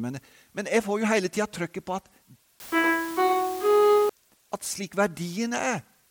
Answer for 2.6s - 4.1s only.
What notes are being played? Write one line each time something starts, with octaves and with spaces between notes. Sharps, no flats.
E4
F#4
G#4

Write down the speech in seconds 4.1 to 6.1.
at slik verdiene er,